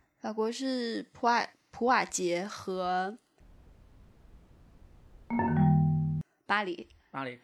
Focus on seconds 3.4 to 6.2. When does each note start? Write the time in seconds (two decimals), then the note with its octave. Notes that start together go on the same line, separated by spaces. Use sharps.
5.30 A#3
5.39 F#2
5.48 D#3
5.57 G3